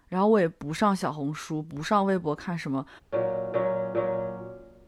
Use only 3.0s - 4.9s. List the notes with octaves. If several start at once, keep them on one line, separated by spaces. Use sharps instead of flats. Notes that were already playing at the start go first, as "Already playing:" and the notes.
A#2 F#3 C#4
A#2 F#3 C#4
A#2 F#3 C#4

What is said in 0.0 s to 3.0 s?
然后我也不上小红书，不上微博看什么